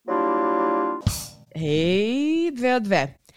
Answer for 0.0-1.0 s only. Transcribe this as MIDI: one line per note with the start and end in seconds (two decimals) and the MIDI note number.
0.07 0.98 54
0.07 0.98 55
0.07 0.98 58
0.07 0.98 62
0.07 0.98 64
0.07 0.98 65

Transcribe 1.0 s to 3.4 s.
Еј, две од две.